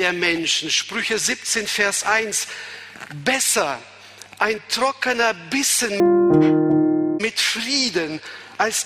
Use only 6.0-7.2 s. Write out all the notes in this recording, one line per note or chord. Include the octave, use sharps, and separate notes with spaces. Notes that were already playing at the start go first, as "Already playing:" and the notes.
Already playing: G3 F4
D#3
D#3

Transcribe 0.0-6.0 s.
der Menschen. Sprüche 17, Vers 1. Besser ein trockener Bissen